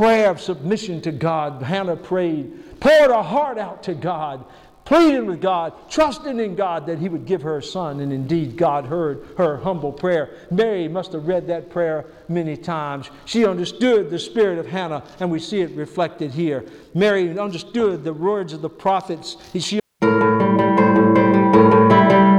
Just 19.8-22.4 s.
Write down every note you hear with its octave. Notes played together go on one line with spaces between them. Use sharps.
A2 A#4
A2
G3
G3
A2 C5
A2
G3 C5
G3
A2 A#4
A2
G3 E4
G3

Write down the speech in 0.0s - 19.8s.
prayer of submission to God. Hannah prayed, poured her heart out to God pleading with God, trusting in God that He would give her a son. And indeed, God heard her humble prayer. Mary must have read that prayer many times. She understood the spirit of Hannah, and we see it reflected here. Mary understood the words of the prophets. She